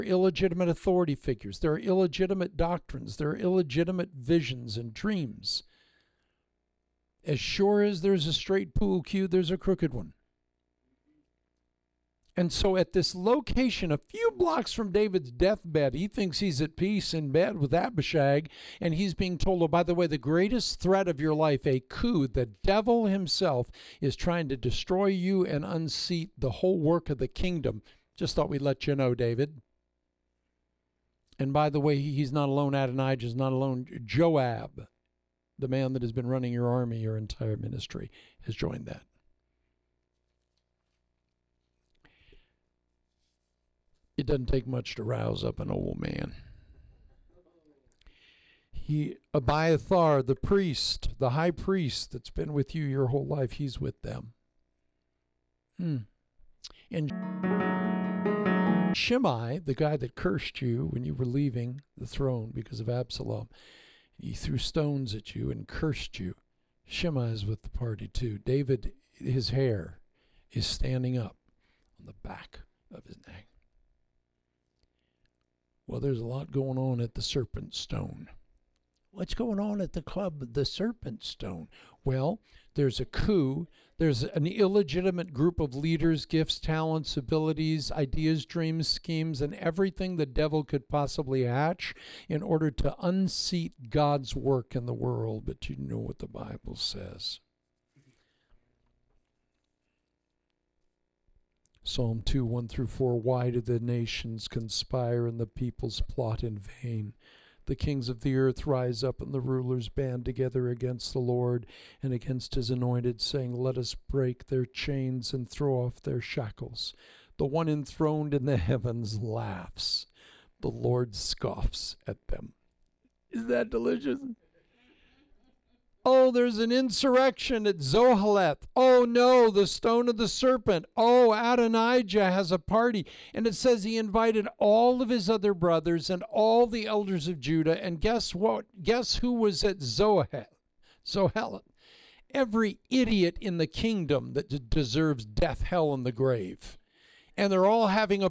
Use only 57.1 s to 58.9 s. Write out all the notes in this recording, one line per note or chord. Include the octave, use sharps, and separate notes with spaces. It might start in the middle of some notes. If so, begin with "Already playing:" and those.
Already playing: F#3 A3 E4
D#3
D#3 F#3
G#3
F#3 E4
A3
D#3
D#3 G#3
F#3 E4
E3 A3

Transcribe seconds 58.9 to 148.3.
Shimei, the guy that cursed you when you were leaving the throne because of Absalom, he threw stones at you and cursed you. Shimei is with the party too. David, his hair is standing up on the back of his neck. Well, there's a lot going on at the Serpent Stone. What's going on at the club, the Serpent Stone? Well, there's a coup. There's an illegitimate group of leaders, gifts, talents, abilities, ideas, dreams, schemes, and everything the devil could possibly hatch in order to unseat God's work in the world. But you know what the Bible says. Psalm 2 1 through 4 Why do the nations conspire and the peoples plot in vain? The kings of the earth rise up, and the rulers band together against the Lord and against his anointed, saying, Let us break their chains and throw off their shackles. The one enthroned in the heavens laughs. the Lord scoffs at them. Is that delicious? Oh, there's an insurrection at Zoheleth. Oh no, the stone of the serpent. Oh, Adonijah has a party. And it says he invited all of his other brothers and all the elders of Judah. And guess what? Guess who was at Zoheleth? Zoheleth. Every idiot in the kingdom that d- deserves death, hell, and the grave. And they're all having a